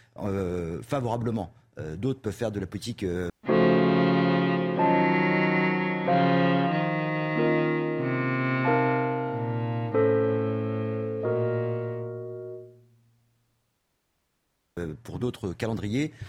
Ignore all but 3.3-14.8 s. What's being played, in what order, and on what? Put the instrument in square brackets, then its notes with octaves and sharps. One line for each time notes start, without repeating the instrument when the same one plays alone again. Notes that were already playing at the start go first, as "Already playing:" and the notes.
[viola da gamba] C#3 F3 [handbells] A3 D#4 F#4 A4 C5
[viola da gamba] D#3 F#3 [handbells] C#4 F4 C5 D#5 A5
[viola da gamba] C#3 F3 [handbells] F#4 C5 F5
[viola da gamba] D#3
[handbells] A#3 C#4 F4 A#4 D#5
[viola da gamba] C3
[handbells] D#4 A#4 F5 A5
[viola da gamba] A#2
[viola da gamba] A2 [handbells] C#4 A4 C5
[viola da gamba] A#2 [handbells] F#4 A#4 D#5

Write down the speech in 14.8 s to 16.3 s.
pour d'autres calendriers.